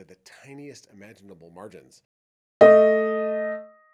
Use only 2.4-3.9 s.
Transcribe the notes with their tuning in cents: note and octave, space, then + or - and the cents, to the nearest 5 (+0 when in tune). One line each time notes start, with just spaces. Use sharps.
A3 +0 D#5 +0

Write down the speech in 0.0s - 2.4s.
to the tiniest imaginable margins.